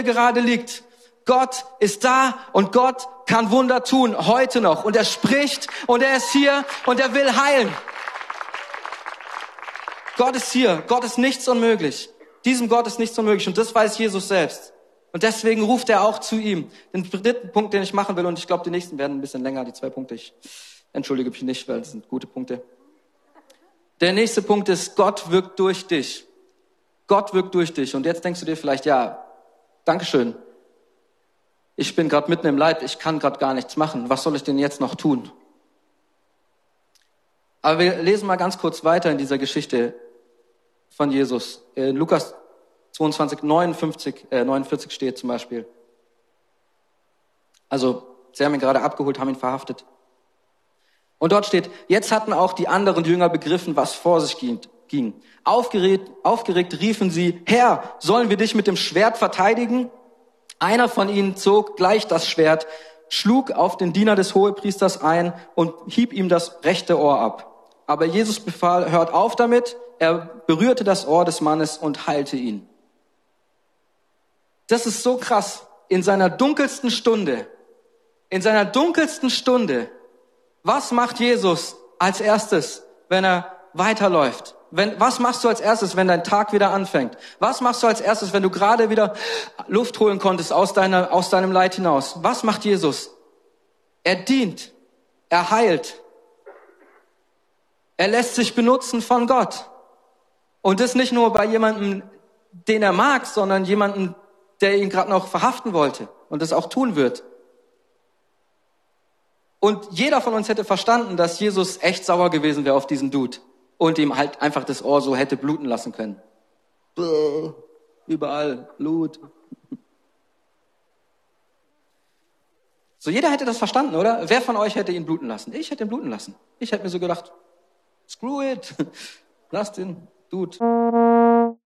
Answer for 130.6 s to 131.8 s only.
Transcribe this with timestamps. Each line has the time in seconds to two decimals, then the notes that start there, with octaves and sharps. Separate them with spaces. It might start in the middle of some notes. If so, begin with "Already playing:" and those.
Already playing: A#3
130.91 A#3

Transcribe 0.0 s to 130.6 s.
gerade liegt. Gott ist da und Gott kann Wunder tun, heute noch. Und er spricht und er ist hier und er will heilen. Gott ist hier. Gott ist nichts unmöglich. Diesem Gott ist nichts unmöglich. Und das weiß Jesus selbst. Und deswegen ruft er auch zu ihm. Den dritten Punkt, den ich machen will, und ich glaube, die nächsten werden ein bisschen länger, die zwei Punkte. Ich entschuldige mich nicht, weil das sind gute Punkte. Der nächste Punkt ist, Gott wirkt durch dich. Gott wirkt durch dich. Und jetzt denkst du dir vielleicht, ja, Dankeschön. Ich bin gerade mitten im Leid, ich kann gerade gar nichts machen. Was soll ich denn jetzt noch tun? Aber wir lesen mal ganz kurz weiter in dieser Geschichte von Jesus. In Lukas 22, 59, äh, 49 steht zum Beispiel. Also, sie haben ihn gerade abgeholt, haben ihn verhaftet. Und dort steht, jetzt hatten auch die anderen Jünger begriffen, was vor sich ging. Aufgeregt, aufgeregt riefen sie, Herr, sollen wir dich mit dem Schwert verteidigen? Einer von ihnen zog gleich das Schwert, schlug auf den Diener des Hohepriesters ein und hieb ihm das rechte Ohr ab. Aber Jesus befahl, hört auf damit. Er berührte das Ohr des Mannes und heilte ihn. Das ist so krass. In seiner dunkelsten Stunde, in seiner dunkelsten Stunde was macht Jesus als erstes, wenn er weiterläuft? Wenn, was machst du als erstes, wenn dein Tag wieder anfängt? Was machst du als erstes, wenn du gerade wieder Luft holen konntest aus, deiner, aus deinem Leid hinaus? Was macht Jesus? Er dient. Er heilt. Er lässt sich benutzen von Gott. Und das nicht nur bei jemandem, den er mag, sondern jemandem, der ihn gerade noch verhaften wollte und das auch tun wird. Und jeder von uns hätte verstanden, dass Jesus echt sauer gewesen wäre auf diesen Dude und ihm halt einfach das Ohr so hätte bluten lassen können. Überall Blut. So jeder hätte das verstanden, oder? Wer von euch hätte ihn bluten lassen? Ich hätte ihn bluten lassen. Ich hätte mir so gedacht, screw it, lass den Dude